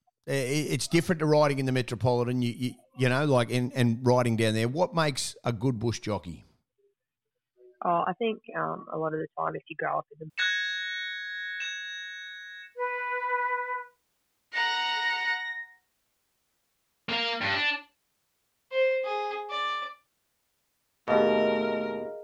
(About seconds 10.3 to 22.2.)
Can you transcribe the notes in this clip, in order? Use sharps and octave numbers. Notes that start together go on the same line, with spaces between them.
F#6 G#6 A#6 C#7 E7
G#6 E7
B4
F#5 A#5 A#6
A#3 F5
G2
D4
C5
G#4
D5
D#2 B2 A3 G#4 A#4 D#5 F5